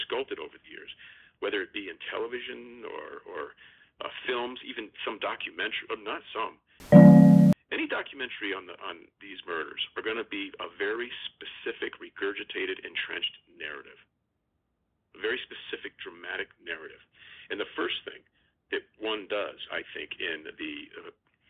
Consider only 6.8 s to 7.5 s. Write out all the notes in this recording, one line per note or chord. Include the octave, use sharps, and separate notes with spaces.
D#3 F#3 A3 C4 D5